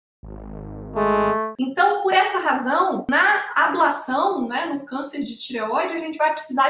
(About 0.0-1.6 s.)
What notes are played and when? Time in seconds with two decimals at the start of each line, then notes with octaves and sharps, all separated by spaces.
0.23 G#1
0.96 G#3 A3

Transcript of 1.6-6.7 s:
Então, por essa razão, na ablação, né, no câncer de tireoide, a gente vai precisar